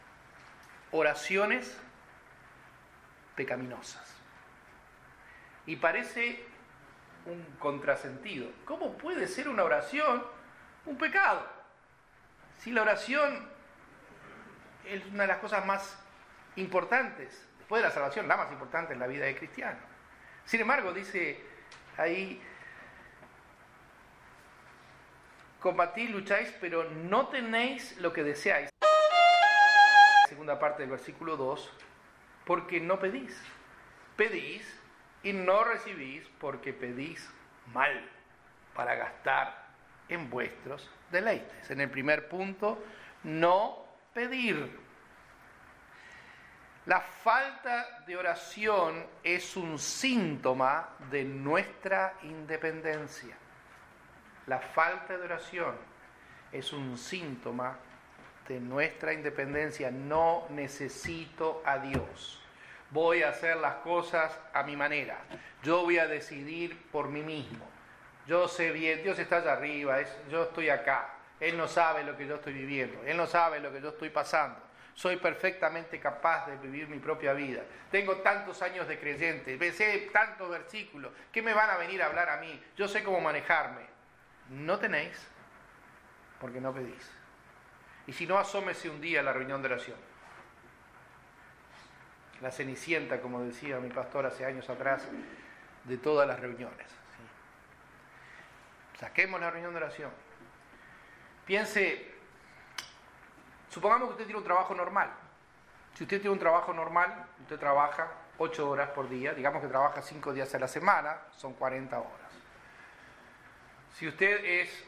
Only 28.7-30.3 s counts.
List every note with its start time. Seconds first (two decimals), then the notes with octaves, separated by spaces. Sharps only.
28.83 D#5
29.13 F5
29.43 G#5